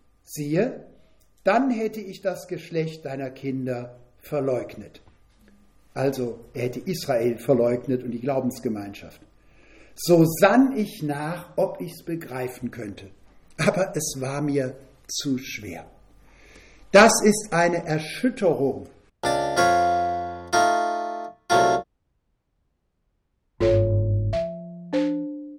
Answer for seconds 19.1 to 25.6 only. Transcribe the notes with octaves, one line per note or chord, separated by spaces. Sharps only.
C#2 D4 A5
F2 F4 B4 C#5
A3 D#4 F4
C2 F#3 A3 F4
G1 G#2 F4 A4 C#5
F3 E5
D4 C5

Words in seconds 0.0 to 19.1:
siehe, dann hätte ich das Geschlecht deiner Kinder verleugnet. Also er hätte Israel verleugnet und die Glaubensgemeinschaft. So sann ich nach, ob ich's begreifen könnte. Aber es war mir zu schwer. Das ist eine Erschütterung,